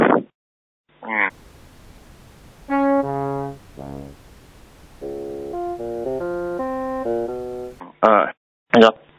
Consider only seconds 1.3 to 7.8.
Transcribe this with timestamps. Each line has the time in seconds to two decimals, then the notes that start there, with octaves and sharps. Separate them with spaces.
2.70 C#4
3.03 C#3
3.77 C#2
5.01 C#2
5.53 F4
5.79 A#2
6.05 C3
6.20 F3
6.59 C4
7.05 A#2
7.28 B2